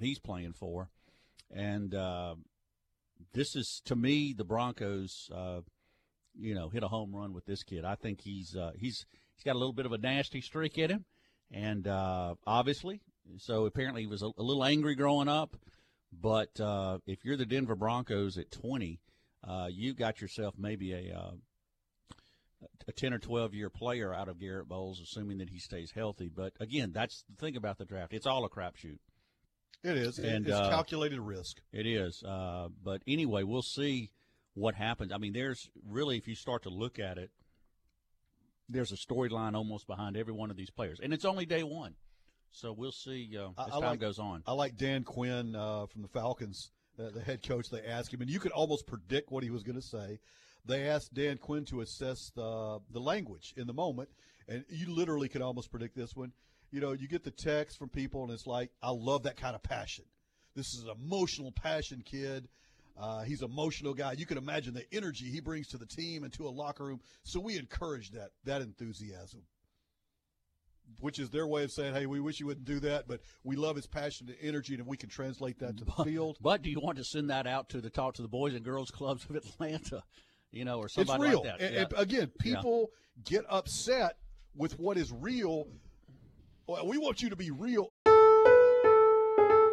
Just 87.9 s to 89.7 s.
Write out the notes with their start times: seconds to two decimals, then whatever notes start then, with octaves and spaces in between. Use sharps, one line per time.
88.06 A4
88.45 B4
88.84 A4
89.38 G#4
89.50 A4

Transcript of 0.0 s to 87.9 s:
he's playing for, and uh, this is to me the Broncos. Uh, you know, hit a home run with this kid. I think he's uh, he's he's got a little bit of a nasty streak in him, and uh, obviously, so apparently he was a, a little angry growing up. But uh, if you're the Denver Broncos at 20, uh, you got yourself maybe a uh, a 10 or 12 year player out of Garett Bolles, assuming that he stays healthy. But again, that's the thing about the draft; it's all a crapshoot. It is, And, it's uh, calculated risk. It is. Uh, but anyway, we'll see what happens. I mean, there's really, if you start to look at it, there's a storyline almost behind every one of these players, and it's only day one. So we'll see uh, as I time like- goes on. I like Dan Quinn uh, from the Falcons, the, the head coach. They asked him, and you could almost predict what he was going to say. They asked Dan Quinn to assess the the language in the moment, and you literally could almost predict this one. You know, you get the text from people, and it's like, I love that kind of passion. This is an emotional passion kid. Uh, he's an emotional guy. You can imagine the energy he brings to the team and to a locker room. So we encourage that that enthusiasm which is their way of saying, "Hey, we wish you wouldn't do that, but we love his passion and energy, and if we can translate that to the field, But do you want to send that out to the talk to the boys and girls clubs of Atlanta, you know, or it's somebody real." like that? And- Yeah. and again, Yeah. people get upset with what is real. Well, we want you to be real